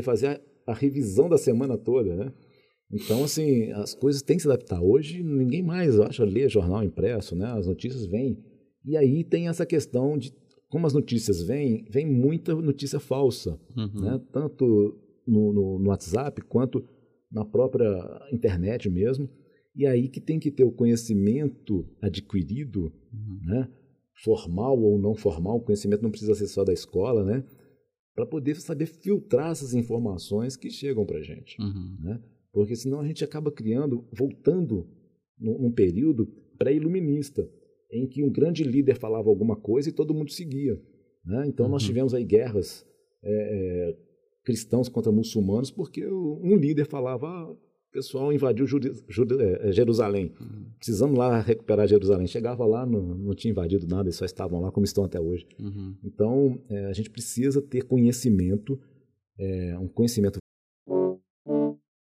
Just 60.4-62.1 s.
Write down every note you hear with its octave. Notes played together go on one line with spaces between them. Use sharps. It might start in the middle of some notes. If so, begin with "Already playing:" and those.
F#2 C#3 F#3
D3 A3 D4